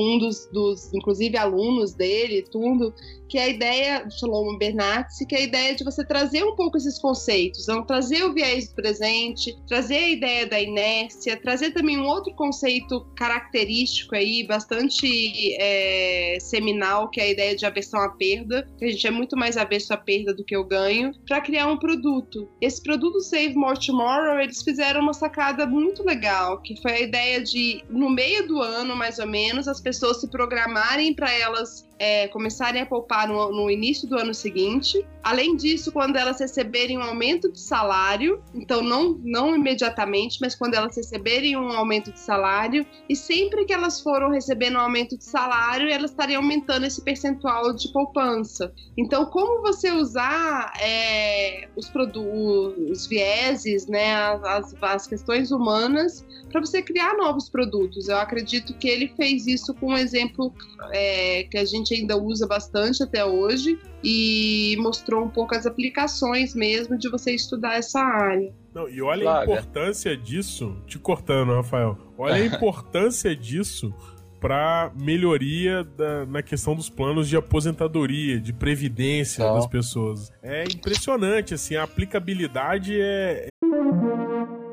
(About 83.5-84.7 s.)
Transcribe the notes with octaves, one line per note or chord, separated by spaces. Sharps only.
E4
D4
C#4
F3
A#3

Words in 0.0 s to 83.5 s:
um dos, dos, inclusive, alunos dele, tudo, que é a ideia do Shalom Bernatzi, que é a ideia de você trazer um pouco esses conceitos, então, trazer o viés do presente, trazer a ideia da inércia, trazer também um outro conceito característico aí, bastante é, seminal, que é a ideia de aversão à perda, que a gente é muito mais avesso à perda do que o ganho, para criar um produto. Esse produto Save More Tomorrow, eles fizeram uma sacada muito legal, que foi a ideia de, no meio do ano, mais ou menos, as pessoas se programarem para elas é, começarem a poupar no, no, início do ano seguinte. Além disso, quando elas receberem um aumento de salário, então não, não imediatamente, mas quando elas receberem um aumento de salário, e sempre que elas foram recebendo um aumento de salário, elas estariam aumentando esse percentual de poupança. Então, como você usar é, os os vieses, né, as, as questões humanas para você criar novos produtos. Eu acredito que ele fez isso com um exemplo é, que a gente ainda usa bastante até hoje e mostrou um pouco as aplicações mesmo de você estudar essa área. Não, e olha a importância disso, te cortando, Rafael. Olha a importância disso para melhoria da, na questão dos planos de aposentadoria, de previdência Não. das pessoas. É impressionante, assim, a aplicabilidade é,